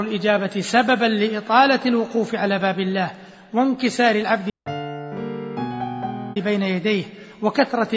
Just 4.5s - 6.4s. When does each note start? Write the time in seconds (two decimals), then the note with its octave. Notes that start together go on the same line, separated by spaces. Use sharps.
4.66 D3 F5
5.12 G3 A#3
5.57 B2 G#5
5.71 F#5
5.80 G5
6.02 G#3 G5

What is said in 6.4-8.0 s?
بين يديه وكثرة